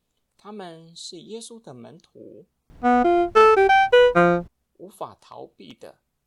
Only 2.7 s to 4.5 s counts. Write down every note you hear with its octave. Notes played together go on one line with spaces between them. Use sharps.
B3
F4
A4
G4
G5
B4
F3